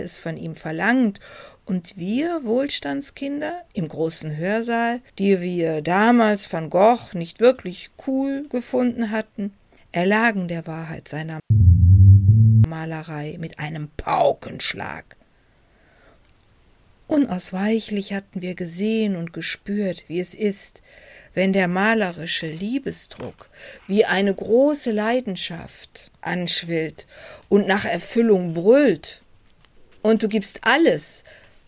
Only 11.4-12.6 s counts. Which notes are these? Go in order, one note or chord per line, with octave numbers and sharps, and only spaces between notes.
A2
F2
E2
F2
G2
A2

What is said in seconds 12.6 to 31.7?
Malerei mit einem Paukenschlag. Unausweichlich hatten wir gesehen und gespürt, wie es ist, wenn der malerische Liebesdruck wie eine große Leidenschaft anschwillt und nach Erfüllung brüllt, und du gibst alles,